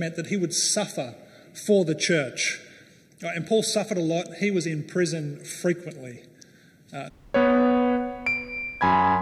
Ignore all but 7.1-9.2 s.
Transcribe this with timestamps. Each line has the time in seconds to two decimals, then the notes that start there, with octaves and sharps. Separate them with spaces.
7.34 B3 B4 C#5
8.26 D7
8.81 F#2 G#5 B5 G#6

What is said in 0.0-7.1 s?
meant that he would suffer for the church. Uh, and Paul suffered a lot. He was in prison frequently, uh,